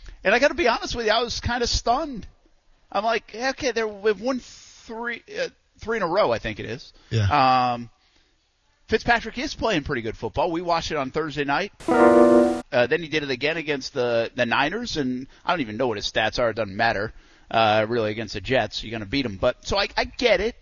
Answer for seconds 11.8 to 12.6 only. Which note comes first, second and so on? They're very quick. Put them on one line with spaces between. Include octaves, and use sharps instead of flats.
E4 B3 A#4 D5 F4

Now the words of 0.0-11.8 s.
and I got to be honest with you, I was kind of stunned. I'm like, okay, there we've won three. Uh, three in a row, I think it is. Yeah. Um, Fitzpatrick is playing pretty good football. We watched it on Thursday night.